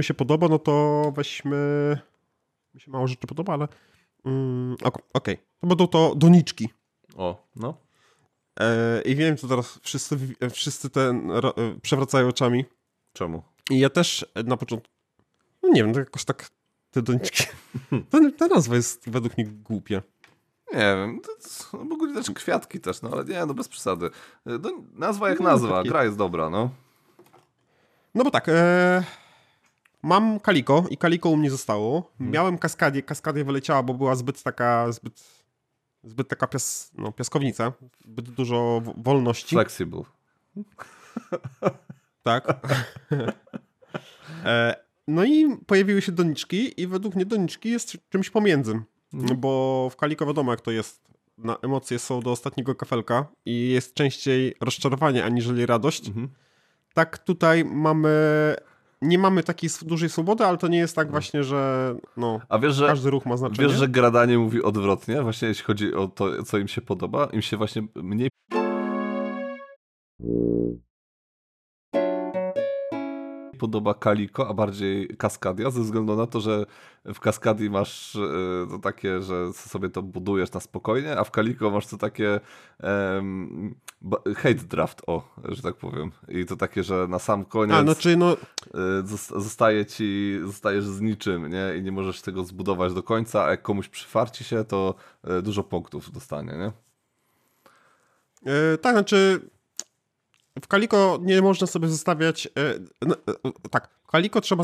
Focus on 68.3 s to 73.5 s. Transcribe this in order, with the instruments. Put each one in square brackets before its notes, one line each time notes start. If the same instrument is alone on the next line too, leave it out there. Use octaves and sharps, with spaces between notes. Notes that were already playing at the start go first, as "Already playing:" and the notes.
[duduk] G#3 [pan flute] B3 [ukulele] F4 A4 A5 [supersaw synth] C#5
[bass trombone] A#1
[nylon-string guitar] F#3 D4 F4 C#5 E5
F#3
C#5 D5
C#4 E4